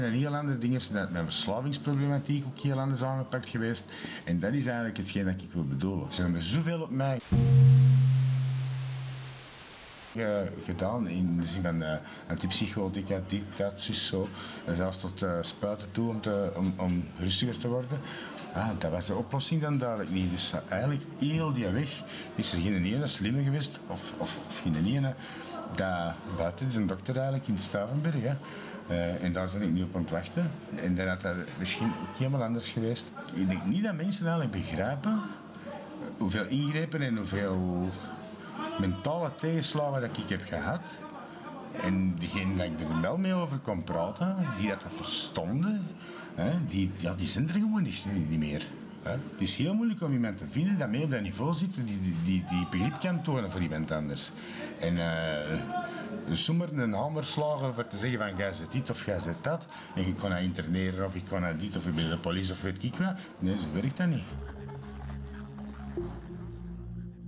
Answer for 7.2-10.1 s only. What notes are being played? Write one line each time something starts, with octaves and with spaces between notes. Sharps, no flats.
C3 A#3